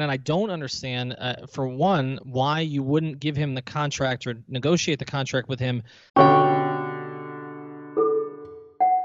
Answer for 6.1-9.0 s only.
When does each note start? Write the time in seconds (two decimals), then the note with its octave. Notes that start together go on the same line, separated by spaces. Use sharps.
6.16 B2 D3 C#4 G4 C#5 G5 C#6
7.97 G#4 A4
8.80 F#5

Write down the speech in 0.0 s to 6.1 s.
And I don't understand, uh, for one, why you wouldn't give him the contract or negotiate the contract with him